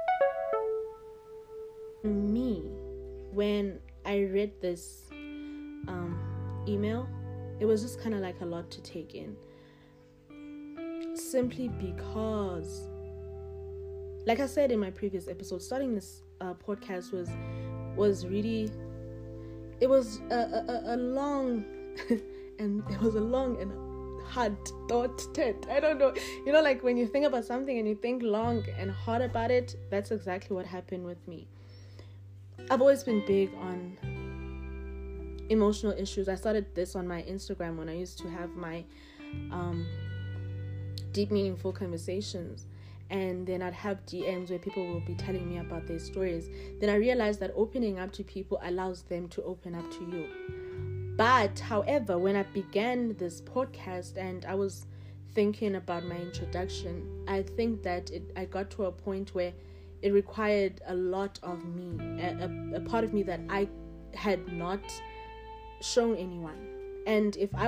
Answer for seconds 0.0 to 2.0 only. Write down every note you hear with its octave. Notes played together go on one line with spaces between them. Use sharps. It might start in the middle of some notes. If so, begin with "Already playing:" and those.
Already playing: E5
F#5
C#5
A4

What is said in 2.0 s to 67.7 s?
me, when I read this um, email, it was just kind of like a lot to take in. Simply because, like I said in my previous episode, starting this uh, podcast was was really it was a, a, a long and it was a long and hard thought tent. I don't know. You know, like when you think about something and you think long and hard about it, that's exactly what happened with me. I've always been big on emotional issues. I started this on my Instagram when I used to have my um, deep, meaningful conversations. And then I'd have DMs where people will be telling me about their stories. Then I realized that opening up to people allows them to open up to you. But, however, when I began this podcast and I was thinking about my introduction, I think that it, I got to a point where it required a lot of me, a, a, part of me that I had not shown anyone. And if I